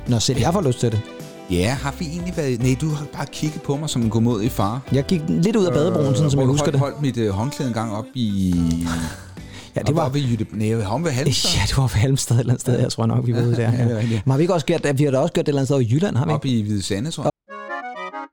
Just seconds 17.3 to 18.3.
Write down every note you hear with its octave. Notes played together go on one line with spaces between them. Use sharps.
G#3 C#5
C#4 F4 D5
B3 F#5
F#3 D#5 B5 D6
C#4 D#4 G#4